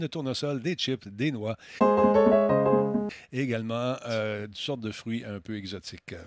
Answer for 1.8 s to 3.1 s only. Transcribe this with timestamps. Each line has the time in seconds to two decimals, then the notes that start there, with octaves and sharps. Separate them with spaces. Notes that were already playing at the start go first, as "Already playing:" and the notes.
1.81 G#3 G#4 C5
1.97 G#4 C5
2.03 G#3
2.14 A4 C#5
2.26 G#3
2.31 C#5 E5
2.49 C#3 C5 D#5
2.65 G#4 C5
2.72 G#3
2.94 G#3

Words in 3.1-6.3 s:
et également euh, sortes de fruits un peu exotiques.